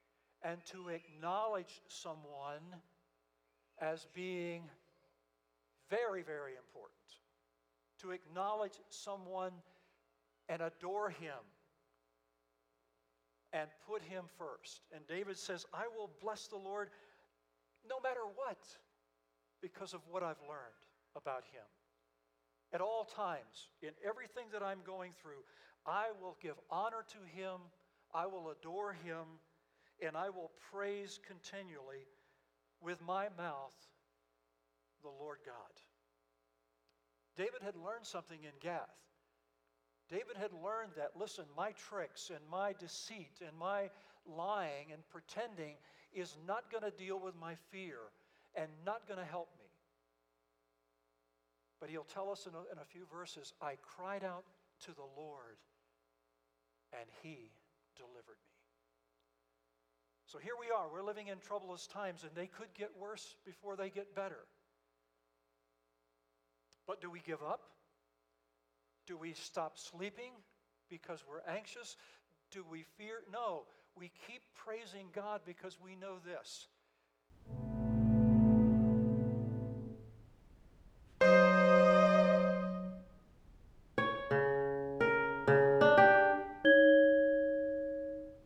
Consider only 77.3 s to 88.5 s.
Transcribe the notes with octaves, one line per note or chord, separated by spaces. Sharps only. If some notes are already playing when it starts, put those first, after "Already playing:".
A1 C3 A3 B3
F#3 C5 D#5
C#5
C#3
A#4
C#3
D4
G4
D#4 C#5 G#6 G7